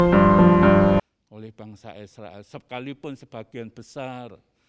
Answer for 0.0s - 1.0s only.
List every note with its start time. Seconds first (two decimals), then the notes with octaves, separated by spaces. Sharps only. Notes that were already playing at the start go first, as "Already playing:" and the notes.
Already playing: F3 C5 C6
0.12 G2
0.39 F3
0.63 G2